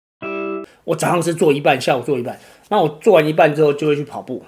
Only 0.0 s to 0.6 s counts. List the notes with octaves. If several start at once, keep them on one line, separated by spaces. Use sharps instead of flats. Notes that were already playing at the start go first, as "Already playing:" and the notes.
G3 E4 E5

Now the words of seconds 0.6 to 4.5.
我早上是做一半，下午做一半。那我做完一半之后就会去跑步。